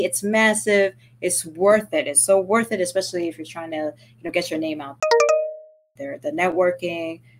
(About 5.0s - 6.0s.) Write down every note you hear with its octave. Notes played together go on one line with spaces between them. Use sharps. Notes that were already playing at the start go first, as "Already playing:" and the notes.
D#5
A#4
D5
D#5